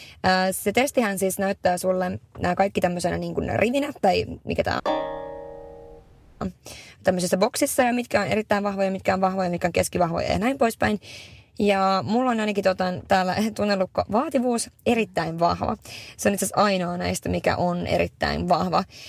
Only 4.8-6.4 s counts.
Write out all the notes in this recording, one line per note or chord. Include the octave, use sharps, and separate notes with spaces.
D#3 C#4 D5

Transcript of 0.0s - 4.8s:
ää, se testihän siis näyttää sulle nämä kaikki tämmöisenä niin kuin rivinä, tai mikä tämä